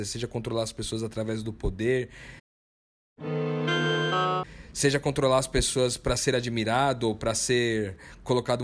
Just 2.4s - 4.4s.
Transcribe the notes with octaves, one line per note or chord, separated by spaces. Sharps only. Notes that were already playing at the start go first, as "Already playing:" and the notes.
D#3 B3 A4 C5
F4 G6
F#3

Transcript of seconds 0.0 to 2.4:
seja controlar as pessoas através do poder